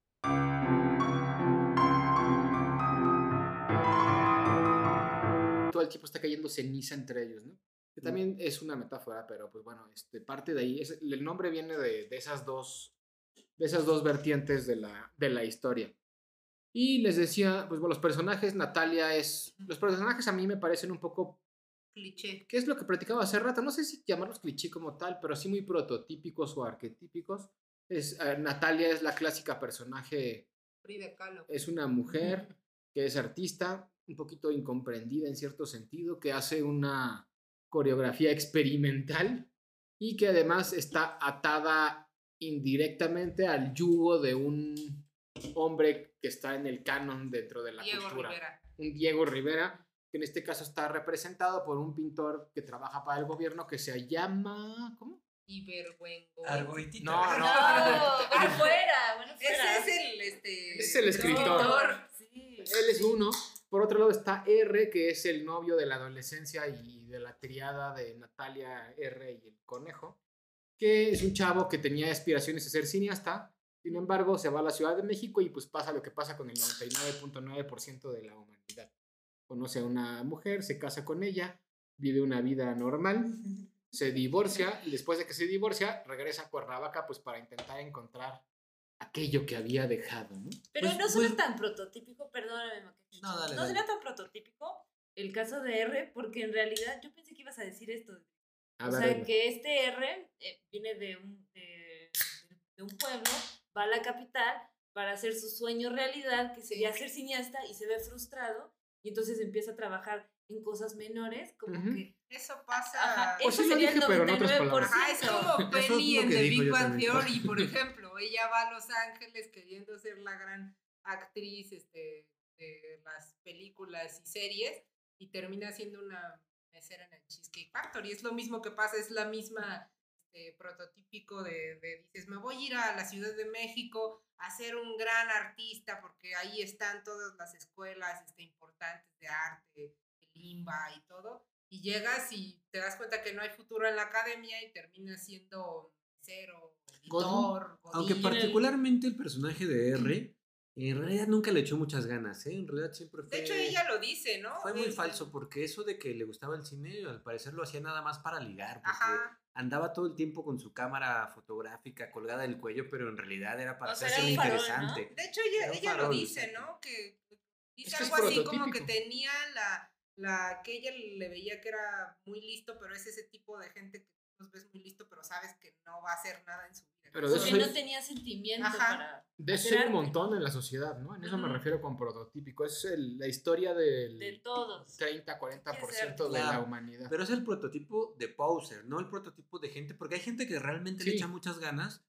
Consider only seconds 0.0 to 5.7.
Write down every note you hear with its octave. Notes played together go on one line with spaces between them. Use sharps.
C#2 D6
C3 F3
C#2 C#6
C3 F3
C#2 C6
C3 F3 C#6
C#2 D6
D#6
C3 F3
D#6
A#1
A2 E3
B5
C6
C#6
A#1 D6
D#6
A2 E3 D6
D#6
A#1 C#6
A2 E3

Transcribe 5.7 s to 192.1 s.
todo el tiempo está cayendo ceniza entre ellos, ¿no? Que también es una metáfora, pero pues bueno, este, parte de ahí, es, el nombre viene de, de esas dos, de esas dos vertientes de la, de la historia. Y les decía, pues bueno, los personajes, Natalia es, los personajes a mí me parecen un poco Cliché. ¿Qué es lo que platicaba hace rato? No sé si llamarlos cliché como tal, pero sí muy prototípicos o arquetípicos. Es, eh, Natalia es la clásica personaje. Es una mujer que es artista, un poquito incomprendida en cierto sentido, que hace una coreografía experimental y que además está atada indirectamente al yugo de un hombre que está en el canon dentro de la Diego cultura Rivera. un Diego Rivera, que en este caso está representado por un pintor que trabaja para el gobierno que se llama. ¿Cómo? Ibergüengo. Argoitita. No, no. No, afuera, bueno, Ese fuera. es el, este, Es el escritor. Sí. Él es uno. Por otro lado está R, que es el novio de la adolescencia y de la triada de Natalia R y el conejo, que es un chavo que tenía aspiraciones de ser cineasta, sin embargo se va a la Ciudad de México y pues pasa lo que pasa con el 99.9% de la humanidad. Conoce a una mujer, se casa con ella, vive una vida normal, se divorcia y después de que se divorcia regresa a Cuernavaca pues para intentar encontrar aquello que había dejado, ¿no? Pero Pues- no suena pues- tan prototípico, perdóname, Maquete. No, dale, No dale. suena tan prototípico el caso de R, porque en realidad yo pensé que ibas a decir esto. A o ver, sea, que este R eh, viene de un, de, de un pueblo, va a la capital para hacer su sueño realidad, que sería ser cineasta, y se ve frustrado, y entonces empieza a trabajar en cosas menores, como Ujú. que... Eso pasa. Ajá, Pues eso sí sería el dije, otras 99%. palabras. Ajá, es como es Penny en The Big Bang. Theory, por ejemplo. Ella va a Los Ángeles queriendo ser la gran actriz este, de las películas y series y termina siendo una mesera en el Cheesecake Factory. Es lo mismo que pasa, es la misma este, prototípico de, de dices, me voy a ir a la Ciudad de México a ser un gran artista porque ahí están todas las escuelas este, importantes de arte, el IMBA y todo y llegas y te das cuenta que no hay futuro en la academia y terminas siendo cero, editor, Aunque godín. particularmente el personaje de R, en realidad nunca le echó muchas ganas, ¿eh? En realidad siempre fue... De hecho, ella lo dice, ¿no? Fue muy Este, falso porque eso de que le gustaba el cine, al parecer lo hacía nada más para ligar, porque Ajá. andaba todo el tiempo con su cámara fotográfica colgada del cuello, pero en realidad era para O sea, hacerse era un farol, interesante. De hecho, ella, lo dice. ¿no? Que dice Es algo así como que tenía la, la que ella le veía que era muy listo, pero es ese tipo de gente que tú los ves muy listo, pero sabes que no va a hacer nada en su vida. Pero de Porque eso no es- tenía sentimiento Ajá. para... De eso hay un montón en la sociedad, ¿no? En eso me refiero con prototípico. Es el- la historia del De todos. 30-40% de la humanidad. Pero es el prototipo de poser, no el prototipo de gente, porque hay gente que realmente le echa muchas ganas